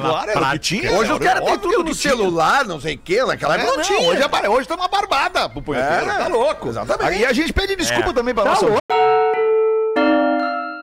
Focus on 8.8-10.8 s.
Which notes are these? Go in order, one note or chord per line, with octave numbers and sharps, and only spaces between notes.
A4 F#5 A#5 E6
A4
C4 D#4 D5 F5 F6
E6 F6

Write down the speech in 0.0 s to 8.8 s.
Claro, era o que tinha. Hoje era os caras têm óbvio tudo no tinha. celular, não sei o quê, naquela É, época não, não, tinha. Hoje, é, hoje tá uma barbada pro punheteiro. É, tá louco. exatamente. E a gente pede desculpa É. também pra Tá nossa louco.